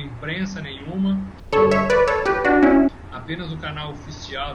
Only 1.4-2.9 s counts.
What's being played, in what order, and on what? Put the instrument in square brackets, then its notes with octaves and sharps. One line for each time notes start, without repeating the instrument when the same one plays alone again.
[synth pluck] D3 A4 C#5
G2
C#5 E5
B4 D5
A4 C#5
G4 B4
D4 F#4
C#4 E4